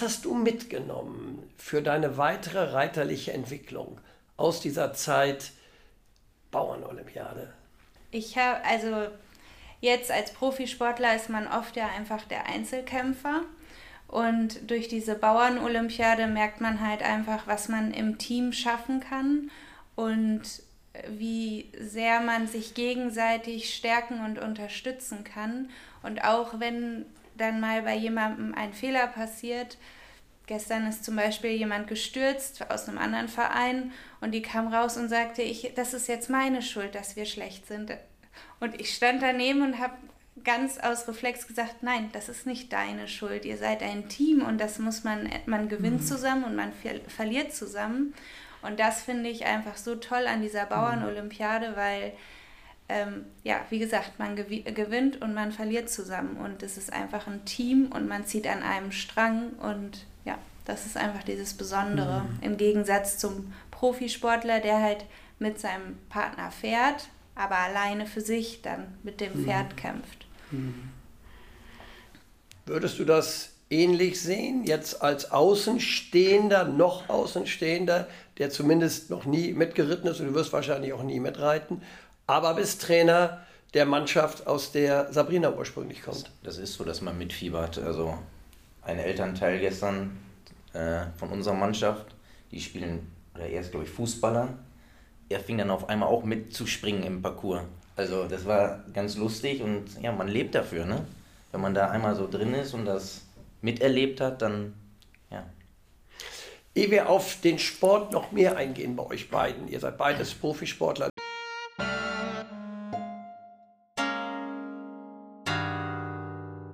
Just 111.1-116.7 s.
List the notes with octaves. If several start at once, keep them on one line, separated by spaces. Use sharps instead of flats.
A#4
C2 A3 F6 F#7
G#3
F5
G#3 A#3 C#4 A#4 F5
G2 D#3 F#4 G#4 F5 B5